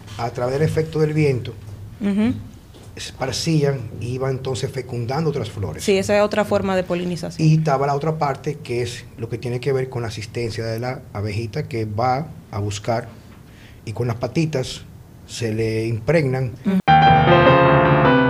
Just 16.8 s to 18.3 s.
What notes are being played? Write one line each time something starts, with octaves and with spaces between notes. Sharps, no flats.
D#2 G5
G5
F1
F3 C5
C#3 C5
D2
D2
C3 B4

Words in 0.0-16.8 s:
a través del efecto del viento, esparcían y iban entonces fecundando otras flores. Sí, esa es otra forma de polinización. Y estaba la otra parte que es lo que tiene que ver con la asistencia de la abejita que va a buscar y con las patitas se le impregnan,